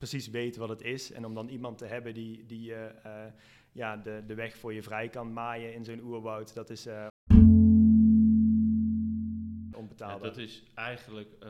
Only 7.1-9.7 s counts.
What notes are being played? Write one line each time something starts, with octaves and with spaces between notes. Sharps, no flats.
F2 A3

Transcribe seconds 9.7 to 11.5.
onbetaalbaar. Dat is eigenlijk